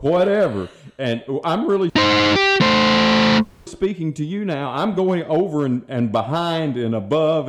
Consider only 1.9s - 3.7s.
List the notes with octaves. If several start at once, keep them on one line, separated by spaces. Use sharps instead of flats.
D#4 C5
G4
A3 C5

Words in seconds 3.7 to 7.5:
speaking to you now, I'm going over and, and behind and above